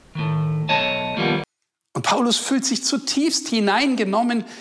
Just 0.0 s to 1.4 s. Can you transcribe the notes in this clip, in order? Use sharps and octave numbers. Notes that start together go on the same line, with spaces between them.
A2 D#3
B1 A3 C#5 D#5 A5
D#2 F3 G3 A#3 B3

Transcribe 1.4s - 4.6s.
Und Paulus fühlt sich zutiefst hineingenommen